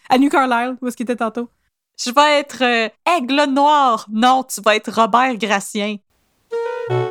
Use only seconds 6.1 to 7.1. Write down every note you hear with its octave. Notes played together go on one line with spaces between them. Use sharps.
A#4
B4
B2 C#4 F#4 A4